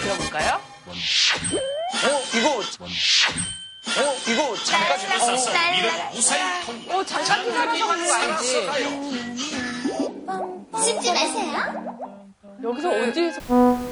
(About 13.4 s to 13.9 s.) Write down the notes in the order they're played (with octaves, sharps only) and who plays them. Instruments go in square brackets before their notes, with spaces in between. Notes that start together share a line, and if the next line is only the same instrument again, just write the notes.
[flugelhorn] B3